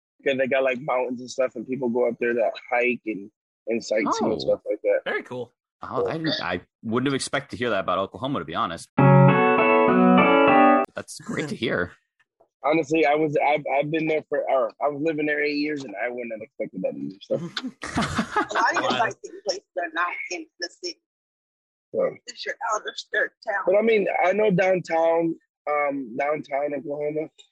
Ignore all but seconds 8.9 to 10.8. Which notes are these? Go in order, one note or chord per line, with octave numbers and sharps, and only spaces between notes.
C#3 F#3 C#4
B3 F#4 A4 C#5
B3 E4 A4 C#5 E5
F#3 B3 F#4
C#4 E4 A4 D5
B3 D4 G4 C#5 E5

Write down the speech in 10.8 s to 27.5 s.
But that's great to hear. Honestly, I was I've, I've been there for or I was living there eight years, and I wouldn't have expected that either. So, a lot of your Wow. sightseeing places are not in the city. so. It's your outer skirt town. but I mean, I know downtown, um, downtown Oklahoma,